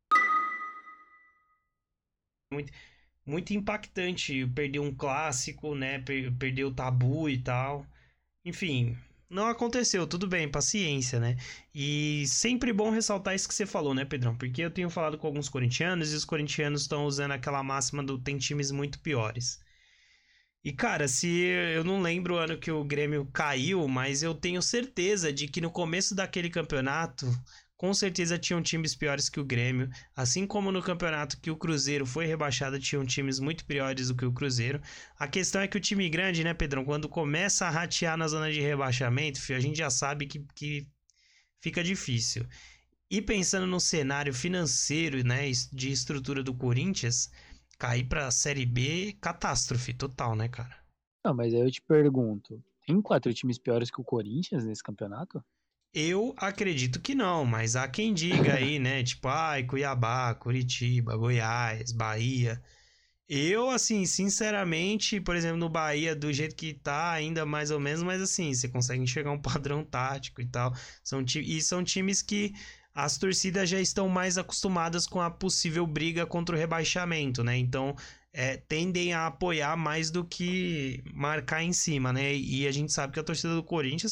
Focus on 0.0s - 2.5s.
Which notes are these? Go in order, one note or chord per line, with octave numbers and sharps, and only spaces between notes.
D#6 B6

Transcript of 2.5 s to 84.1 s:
muito, muito impactante perder um clássico, né? Per perder o tabu e tal. Enfim, não aconteceu, tudo bem, paciência, né? E sempre bom ressaltar isso que você falou, né, Pedrão? Porque eu tenho falado com alguns corintianos e os corintianos estão usando aquela máxima do tem times muito piores. E cara, se eu não lembro o ano que o Grêmio caiu, mas eu tenho certeza de que no começo daquele campeonato, com certeza tinham times piores que o Grêmio, assim como no campeonato que o Cruzeiro foi rebaixado, tinham times muito piores do que o Cruzeiro. A questão é que o time grande, né, Pedrão, quando começa a ratear na zona de rebaixamento, a gente já sabe que, que fica difícil. E pensando no cenário financeiro, né, de estrutura do Corinthians, cair para a Série B, catástrofe total, né, cara? Não, mas aí eu te pergunto, tem quatro times piores que o Corinthians nesse campeonato? Eu acredito que não, mas há quem diga aí, né? Tipo, ai, Cuiabá, Curitiba, Goiás, Bahia. Eu, assim, sinceramente, por exemplo, no Bahia, do jeito que tá, ainda mais ou menos, mas assim, você consegue enxergar um padrão tático e tal. São e são times que as torcidas já estão mais acostumadas com a possível briga contra o rebaixamento, né? Então, é, tendem a apoiar mais do que marcar em cima, né? E a gente sabe que a torcida do Corinthians,